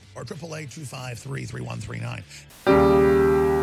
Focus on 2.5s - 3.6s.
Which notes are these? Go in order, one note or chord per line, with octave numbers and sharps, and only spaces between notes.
D#2 C#3 G3 G4